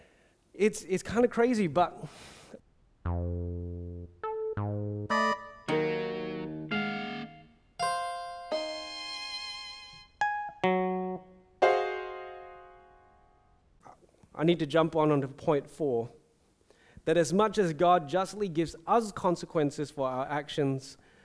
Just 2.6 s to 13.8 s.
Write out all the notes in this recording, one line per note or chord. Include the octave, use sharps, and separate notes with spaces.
F2
A4
G#2
A3 D5 D#5 B5
D#2 D#3 F#3 D#4 A#4
G#3 A#3 F5 F#5
C5 F5
D#4 G#5 C6
G#5
F#3
F#4 G#4 C5 D#5 F5 F#5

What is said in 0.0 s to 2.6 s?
It's, it's kind of crazy, but